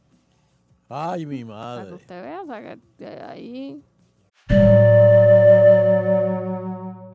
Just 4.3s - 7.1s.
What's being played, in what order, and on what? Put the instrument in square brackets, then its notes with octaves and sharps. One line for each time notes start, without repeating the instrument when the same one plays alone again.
[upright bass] A2 G3 [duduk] F#3 [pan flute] D5